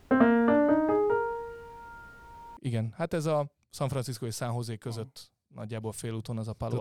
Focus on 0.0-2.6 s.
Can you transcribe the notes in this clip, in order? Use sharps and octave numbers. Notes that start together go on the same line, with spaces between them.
C4
A#3
D4
D#4
G#4
A#4